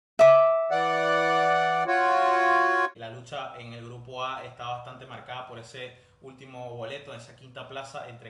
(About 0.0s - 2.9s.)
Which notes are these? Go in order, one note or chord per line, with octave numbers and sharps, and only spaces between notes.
E5 D6
E3 D5 F#5
F4 F#4 C#5